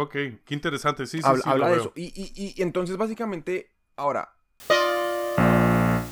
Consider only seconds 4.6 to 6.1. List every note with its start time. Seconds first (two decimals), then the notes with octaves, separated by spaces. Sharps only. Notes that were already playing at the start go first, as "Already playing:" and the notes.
4.70 F4 D5 D#5
5.38 A#1 A#2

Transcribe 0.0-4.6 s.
Ok, qué interesante. Sí, sí, habla sí. habla lo de veo. eso. Y, y- y entonces básicamente, ahora,